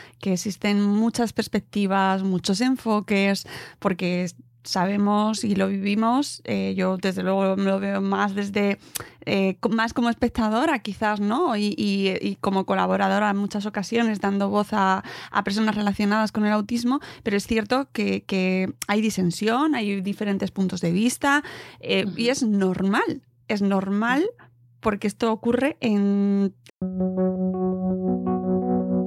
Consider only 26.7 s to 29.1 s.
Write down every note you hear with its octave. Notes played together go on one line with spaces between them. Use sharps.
F#3
F#3
F#3
F#3
F#4
F#3
F#3
B3
F#4
F#3
B3
F#3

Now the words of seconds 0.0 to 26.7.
que existen muchas perspectivas, muchos enfoques, porque sabemos y lo vivimos. Eh, yo desde luego lo veo más desde eh, más como espectadora quizás, ¿no? Y, como colaboradora en muchas ocasiones dando voz a, personas relacionadas con el autismo, pero es cierto que, hay disensión, hay diferentes puntos de vista eh, y es normal, es normal porque esto ocurre en,